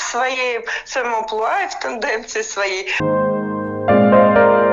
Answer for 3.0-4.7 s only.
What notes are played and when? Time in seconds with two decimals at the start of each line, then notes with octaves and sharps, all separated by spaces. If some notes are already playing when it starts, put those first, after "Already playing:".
Already playing: G#2 D#3 A#3 C5
3.88 A#2 G#3 C4 D5 F5
4.12 C5 D#5
4.36 A#4 D5